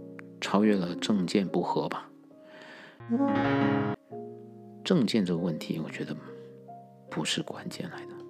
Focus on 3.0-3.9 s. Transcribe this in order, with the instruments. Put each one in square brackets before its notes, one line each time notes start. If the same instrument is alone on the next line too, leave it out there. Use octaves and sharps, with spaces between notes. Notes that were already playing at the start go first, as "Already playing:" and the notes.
Already playing: [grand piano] A#2
[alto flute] A#3
C#4
[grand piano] G#2
A#2
C#3
A#2
G#2